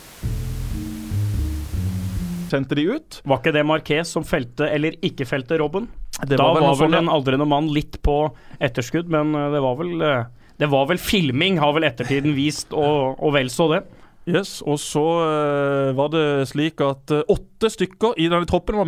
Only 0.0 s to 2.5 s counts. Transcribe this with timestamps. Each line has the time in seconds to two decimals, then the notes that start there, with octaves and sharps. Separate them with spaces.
0.23 E1 A2
0.71 A3 D#4
1.11 G#2
1.34 D2 D#4
1.73 G#1 F#2
2.16 F3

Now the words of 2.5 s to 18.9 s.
sendte de ut. Var ikke det Marquez som felte, eller ikke felte Robben? Det da var vel var en aldrende mann litt på etterskudd, men eh, det var vel eh, det var vel filming, har vel ettertiden vist, og, og vel så det. Yes, og så uh, var det slik at uh, åtte stykker i denne troppen var